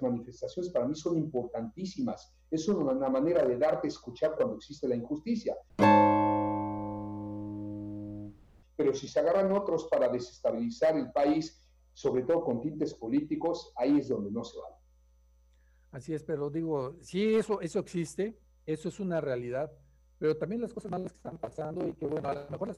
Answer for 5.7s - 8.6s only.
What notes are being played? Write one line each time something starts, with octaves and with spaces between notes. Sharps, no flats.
G#2 C5 C#5 A5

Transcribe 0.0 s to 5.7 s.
manifestaciones para mí son importantísimas. Es una manera de darte a escuchar cuando existe la injusticia,